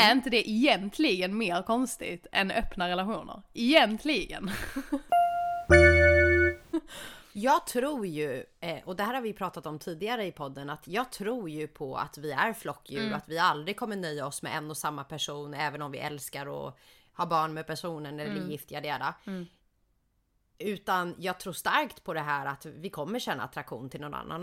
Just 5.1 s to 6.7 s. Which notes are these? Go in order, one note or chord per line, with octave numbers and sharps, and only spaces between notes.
F5
E2 F4 D5 F#6 A6 C#7